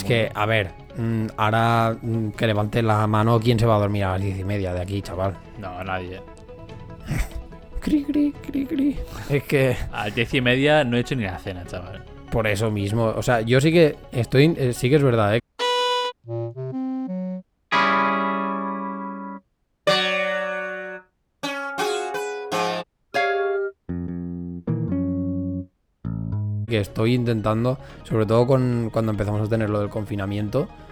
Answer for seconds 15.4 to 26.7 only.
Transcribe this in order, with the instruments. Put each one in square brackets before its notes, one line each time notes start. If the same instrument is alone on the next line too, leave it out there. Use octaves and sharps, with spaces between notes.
[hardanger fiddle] B4
[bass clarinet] A#2
C3
C4
F#3
[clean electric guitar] G3 C#4 E4 G#4
[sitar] F#3 D5
C#4
F4 F#4 G#4
B4
G#2 F3
[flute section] G4 D#5 F6 [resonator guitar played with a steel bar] G#4 C#5 F5
[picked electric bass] F2
F2
A#2 D#3 E3 A#3
F#2 F3 C#4
A1
G#2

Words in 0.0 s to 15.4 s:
que, a ver, mm, ahora mm, que levante la mano, ¿quién se va a dormir a las 10 y media de aquí, chaval? no, nadie. Cri, cri, cri, cri. Es que... A las 10 y media no he hecho ni la cena, chaval. Por eso mismo, o sea, yo sí que estoy, eh, sí que es verdad, eh,